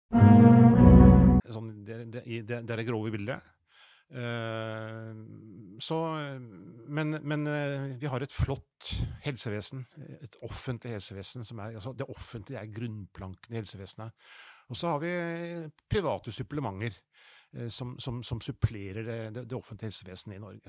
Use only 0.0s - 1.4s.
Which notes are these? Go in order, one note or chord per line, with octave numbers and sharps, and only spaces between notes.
G#2 B2 A#3
F1 C2 G#2 F#3 B3